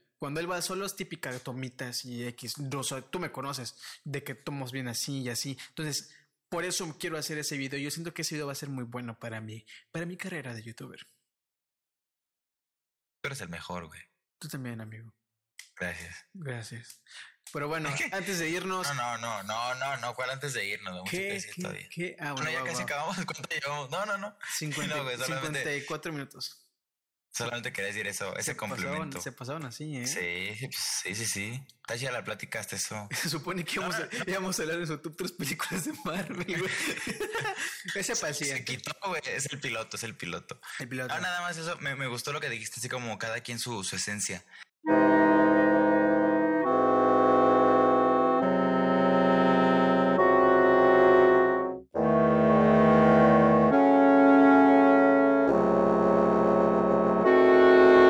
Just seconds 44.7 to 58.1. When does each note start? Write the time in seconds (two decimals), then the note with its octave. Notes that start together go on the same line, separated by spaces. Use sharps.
44.86 C2 C3 E3 G#3 D#4
46.63 G#2 E3 C4 F#4
48.40 C#2 C3 F#3 C4
50.17 C#2 C3 F#3 C4 F#4
51.94 E2 D#3 A3
53.70 C#3 F#3 A3 C#4
55.47 C#2 C3 F#3 A3
57.23 E2 D#3 A3 C4 F#4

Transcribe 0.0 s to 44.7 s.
Cuando él va solo es típica de tomitas y X. tú me conoces, de que tomos bien así y así. Entonces, Por eso quiero hacer ese video. Yo siento que ese video va a ser muy bueno para mí, para mi carrera de youtuber. Tú eres el mejor, güey. Tú también, amigo. Gracias. Gracias. Pero bueno, antes de irnos. No, no, no, no, no, no. ¿Cuál antes de irnos? ¿Qué? ¿Qué? ¿Qué? Ah, bueno, ya casi acabamos. ¿Cuánto llevamos? No, no, no. 50, no, güey, 54 minutos. Solamente quería decir eso, ese complemento. se pasaban así, ¿eh? Sí, pues, sí, sí, sí. Está ya la platicaste eso. Se supone que íbamos, a, íbamos a hablar de top tres películas de Marvel, güey. ese paciente. Se quitó, güey. Es el piloto, es el piloto. El piloto. Ah, nada más eso. Me, me, gustó lo que dijiste, así como cada quien su, su esencia.